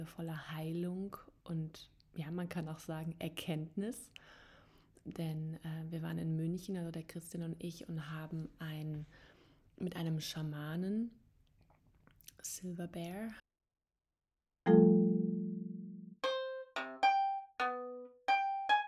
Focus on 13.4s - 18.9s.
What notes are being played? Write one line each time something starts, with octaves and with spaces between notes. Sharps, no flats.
F3 G3 A3 F4 A4
C5
C3
G5
B3
G5
G#5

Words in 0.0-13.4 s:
voller Heilung und ja, man kann auch sagen Erkenntnis. Denn äh, wir waren in München, also der Christian und ich, und haben ein, mit einem Schamanen Silver Bear